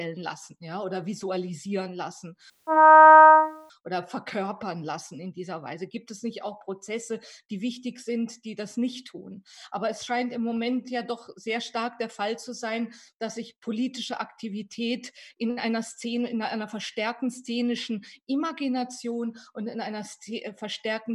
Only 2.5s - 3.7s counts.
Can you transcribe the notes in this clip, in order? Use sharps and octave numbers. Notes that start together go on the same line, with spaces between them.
D#4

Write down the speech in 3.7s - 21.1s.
oder verkörpern lassen in dieser Weise? Gibt es nicht auch Prozesse, die wichtig sind, die das nicht tun? Aber es scheint im Moment ja doch sehr stark der Fall zu sein, dass sich politische Aktivität in einer Szene, in einer verstärkten szenischen Imagination und in einer äh, verstärkten